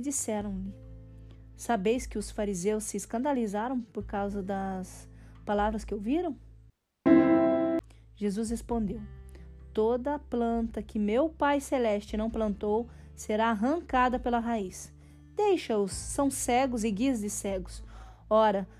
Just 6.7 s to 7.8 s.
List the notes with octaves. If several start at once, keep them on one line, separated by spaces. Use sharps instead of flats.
C4 E4